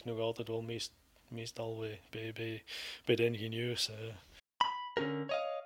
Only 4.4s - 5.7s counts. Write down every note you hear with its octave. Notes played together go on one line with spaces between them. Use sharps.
B5
D3 C#4 G4 A#4
C#5 D#5 F5